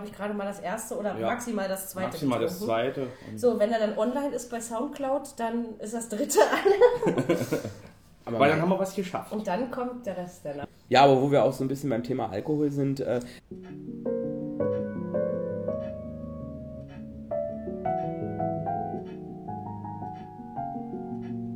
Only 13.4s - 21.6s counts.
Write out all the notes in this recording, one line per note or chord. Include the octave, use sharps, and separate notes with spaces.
F#3
D3
A#3
A#3 A#4 C5
D3
D3
G#2 B4 C#5
G#2
F3
A3 C5 D5
F3
G#2
D#2 C#5 D#5
D#2
D#2
D#2
C#3
C#3
C#3
D2
D2
D2 D5 E5
D2
F#3
E3 E5 F#5
E3
G#2
E3 E5 F#5
E3
F5 G5
A3
F#3
D#3
F#3
G#2 F#5 G#5
G#2 G#5 A#5
D#3 G#5 A#5
F#3 F#5 G#5
F#3
A#3
C#3 F5 G5
A#3
F#3
A#2
A#2